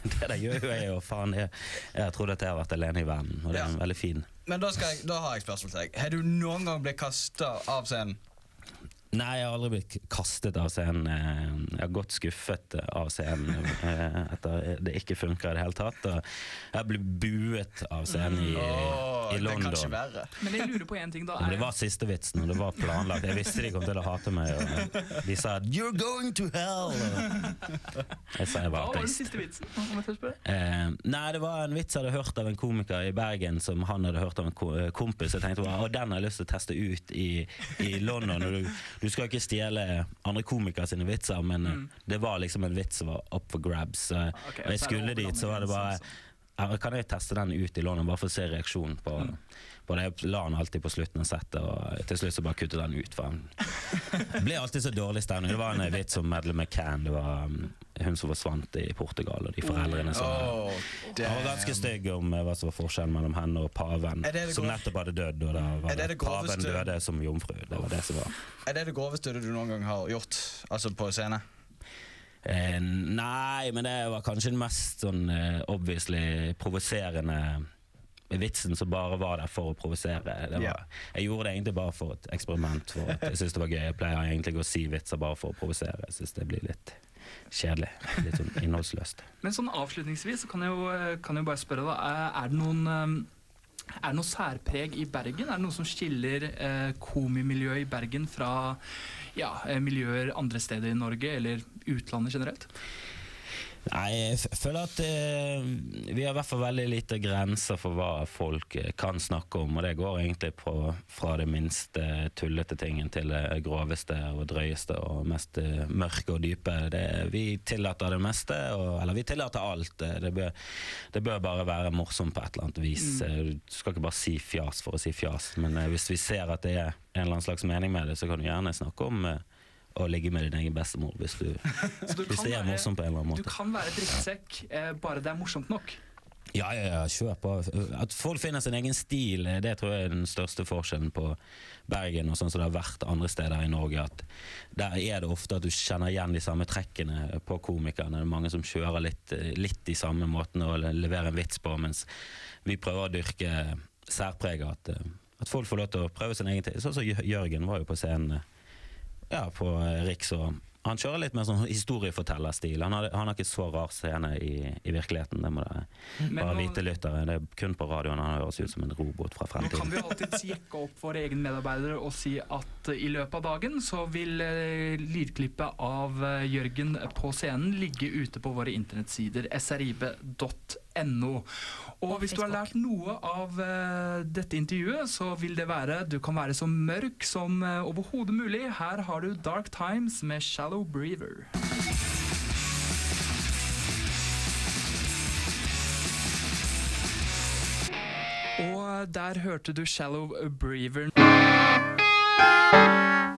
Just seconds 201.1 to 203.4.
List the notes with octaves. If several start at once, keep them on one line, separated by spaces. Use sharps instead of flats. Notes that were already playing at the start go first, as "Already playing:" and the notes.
G#2 C#3 B3 C4 D5
G#4
F4 G5
G3 C#4 A4